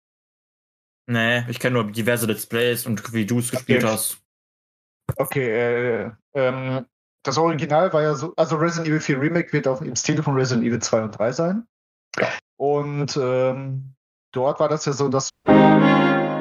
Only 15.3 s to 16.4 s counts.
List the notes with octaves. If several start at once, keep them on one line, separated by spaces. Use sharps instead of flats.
D#3 G#3 C4 D#4 G4
C#4 F4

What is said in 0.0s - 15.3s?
Nee, ich kenne nur diverse Let's Plays und wie du es gespielt Okay. hast. Okay, äh, ähm, das Original war ja so, also Resident Evil 4 Remake wird auf, im Stil von Resident Evil 2 und 3 sein. Und ähm, dort war das ja so, dass